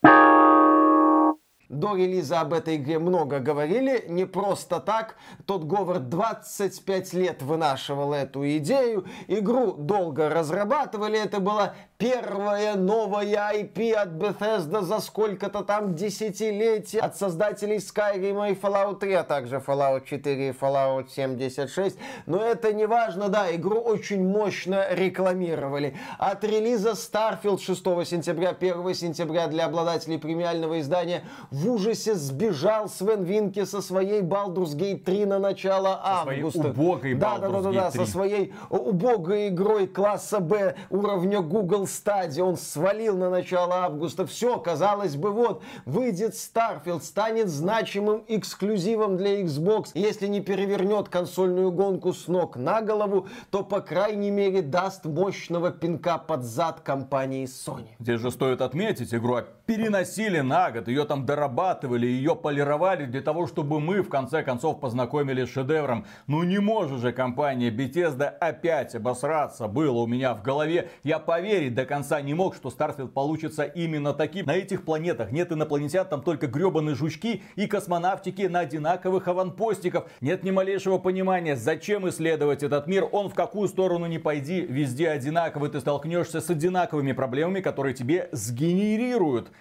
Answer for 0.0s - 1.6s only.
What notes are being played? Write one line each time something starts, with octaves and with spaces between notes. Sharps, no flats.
D#4 F4 G4 G#4 A#4 C#5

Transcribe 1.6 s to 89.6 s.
До релиза об этой игре много говорили, не просто так. Тот Говард 25 лет вынашивал эту идею, игру долго разрабатывали, это была первая новая IP от Bethesda за сколько-то там десятилетий от создателей Skyrim и Fallout 3, а также Fallout 4 и Fallout 76. Но это не важно, да, игру очень мощно рекламировали. От релиза Starfield 6 сентября, 1 сентября для обладателей премиального издания в ужасе сбежал Свен Винки со своей Baldur's Gate 3 на начало со августа. Своей убогой да, да, да, да, да, со своей убогой игрой класса Б уровня Google стадии, он свалил на начало августа. Все, казалось бы, вот, выйдет Starfield, станет значимым эксклюзивом для Xbox. Если не перевернет консольную гонку с ног на голову, то, по крайней мере, даст мощного пинка под зад компании Sony. Здесь же стоит отметить, игру переносили на год, ее там дорабатывали, ее полировали для того, чтобы мы в конце концов познакомились с шедевром. Ну не может же компания Bethesda опять обосраться, было у меня в голове. Я поверить до конца не мог, что Starfield получится именно таким. На этих планетах нет инопланетян, там только гребаные жучки и космонавтики на одинаковых аванпостиков. Нет ни малейшего понимания, зачем исследовать этот мир, он в какую сторону не пойди, везде одинаковый, ты столкнешься с одинаковыми проблемами, которые тебе сгенерируют.